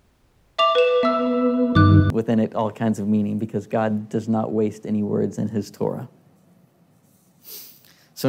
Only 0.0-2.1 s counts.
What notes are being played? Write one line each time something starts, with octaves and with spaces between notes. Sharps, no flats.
E5 D6 F7
B4 E7
B3 E5 E6
G2 D#3 D6 F#6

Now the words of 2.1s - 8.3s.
within it all kinds of meaning because God does not waste any words in his Torah. So